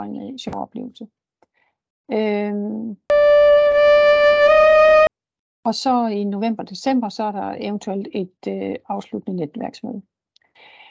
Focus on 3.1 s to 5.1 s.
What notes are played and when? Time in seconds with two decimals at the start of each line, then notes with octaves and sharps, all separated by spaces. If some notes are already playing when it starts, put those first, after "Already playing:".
Already playing: D5
3.74 D5
4.48 D#5